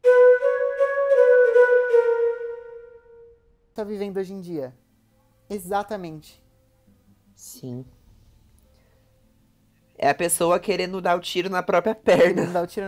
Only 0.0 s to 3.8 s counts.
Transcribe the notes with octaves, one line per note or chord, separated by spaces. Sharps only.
B4
C#5
C#5
C#5
B4
A#4
B4
A#4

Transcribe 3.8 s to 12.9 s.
tá vivendo hoje em dia. Exatamente. Sim. É a pessoa querendo dar o tiro na própria perna. Não dá o tiro